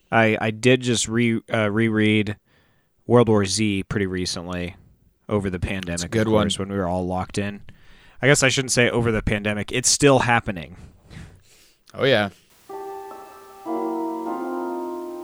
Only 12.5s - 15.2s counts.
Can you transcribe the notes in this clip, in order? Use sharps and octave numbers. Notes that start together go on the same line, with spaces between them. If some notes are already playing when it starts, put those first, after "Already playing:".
G4 A5
E6
F#3 A#3 E4
C4 D#4 F4 A4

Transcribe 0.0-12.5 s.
I I did just re uh, reread World War Z pretty recently over the pandemic. good of one. when we were all locked in. I guess I shouldn't say over the pandemic. It's still happening. Oh yeah.